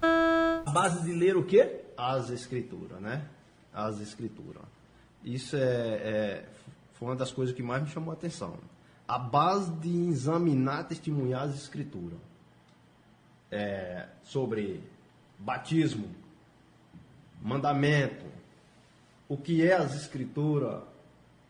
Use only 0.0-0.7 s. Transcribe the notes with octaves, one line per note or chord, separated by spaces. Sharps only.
E4